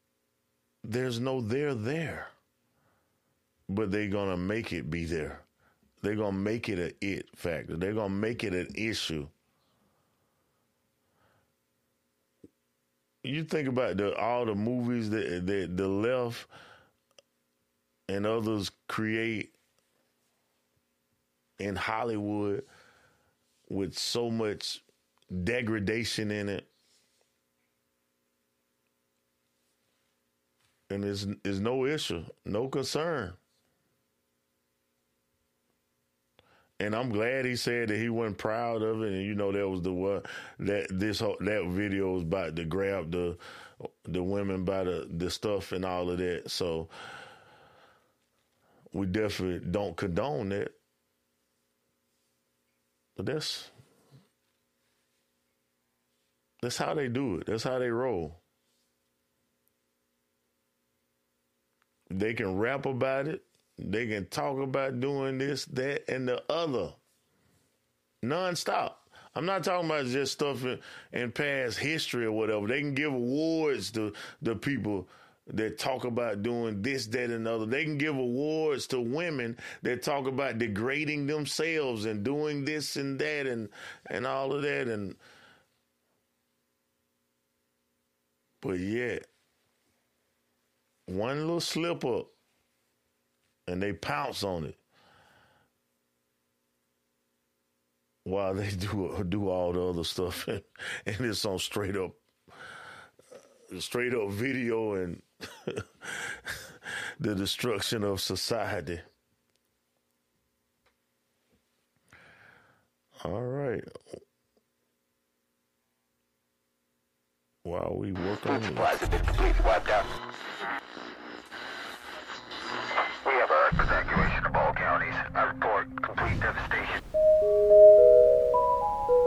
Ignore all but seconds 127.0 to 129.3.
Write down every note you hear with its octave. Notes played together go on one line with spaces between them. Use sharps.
D#5
G#4
D#5
B4
C#5
B5
G#5
B4